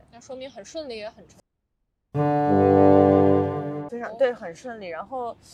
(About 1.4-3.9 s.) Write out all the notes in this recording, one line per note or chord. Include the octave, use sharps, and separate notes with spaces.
D3
G2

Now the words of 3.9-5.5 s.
非常对，很顺利。然后